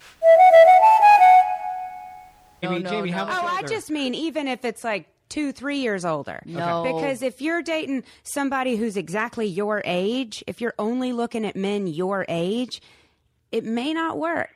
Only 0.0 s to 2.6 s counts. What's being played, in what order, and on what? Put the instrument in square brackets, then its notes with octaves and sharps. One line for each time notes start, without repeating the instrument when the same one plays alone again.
[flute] E5
F#5
E5
F#5
A5
G#5
F#5